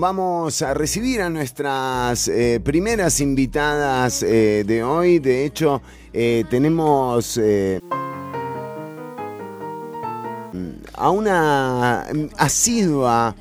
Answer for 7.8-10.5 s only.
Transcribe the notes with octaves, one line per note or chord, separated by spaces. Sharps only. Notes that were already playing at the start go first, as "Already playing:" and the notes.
Already playing: F3
C#3 C5 C6
F#2
C3 A#4 A#5
G#3
D#3
B3
G#2 G#4 G#5
G3 A#4 A#5
D#3 A#4 A#5
A#3
A#5
A#2 A4 A5
A3 A#4 A#5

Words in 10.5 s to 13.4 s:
a una asidua